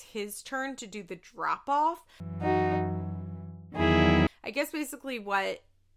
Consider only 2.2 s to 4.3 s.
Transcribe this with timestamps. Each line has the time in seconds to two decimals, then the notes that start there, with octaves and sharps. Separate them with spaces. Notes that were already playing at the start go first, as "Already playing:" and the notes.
Already playing: F#2 E3
2.41 D#4 F#4
3.76 E2 D#3 F#3 E4 G#4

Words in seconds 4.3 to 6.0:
I guess basically what